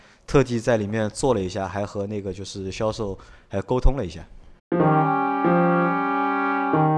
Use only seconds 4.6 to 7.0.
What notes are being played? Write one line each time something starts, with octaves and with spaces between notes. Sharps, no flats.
F3
D#3 G3 C#4 G4
F3
D#3